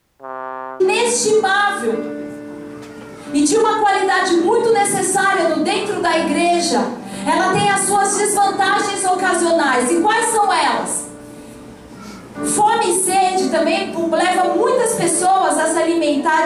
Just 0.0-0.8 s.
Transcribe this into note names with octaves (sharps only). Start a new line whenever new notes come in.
C3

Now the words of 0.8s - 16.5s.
inestimável e de uma qualidade muito necessária no dentro da igreja, ela tem as suas desvantagens ocasionais. E quais são elas? Fome e sede também leva muitas pessoas a se alimentar